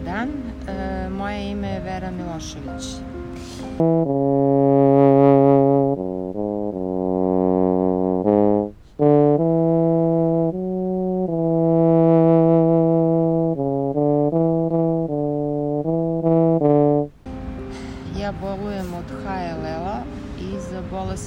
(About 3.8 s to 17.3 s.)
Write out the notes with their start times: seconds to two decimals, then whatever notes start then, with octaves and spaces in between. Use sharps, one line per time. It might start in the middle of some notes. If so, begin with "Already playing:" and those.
Already playing: E3
4.06 C#3
5.96 F#2
6.34 G#2
6.72 F#2
8.24 G#2
9.00 D3
9.38 E3
10.52 F#3
11.28 E3
13.56 C#3
13.94 D3
14.32 E3
14.70 E3
15.08 D3
15.84 E3
16.22 E3
16.60 D3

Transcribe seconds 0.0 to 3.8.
dan, e, moje ime je Vera Milošević.